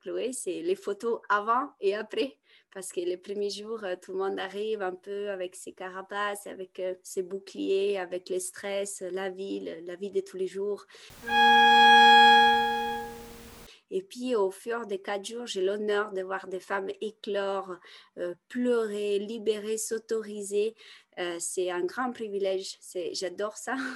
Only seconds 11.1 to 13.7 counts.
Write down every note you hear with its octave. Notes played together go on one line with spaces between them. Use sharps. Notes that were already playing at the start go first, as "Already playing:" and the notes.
A#3 G#5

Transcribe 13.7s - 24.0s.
Et puis, au fur des quatre jours, j'ai l'honneur de voir des femmes éclore, pleurer, libérer, s'autoriser. C'est un grand privilège. J'adore ça,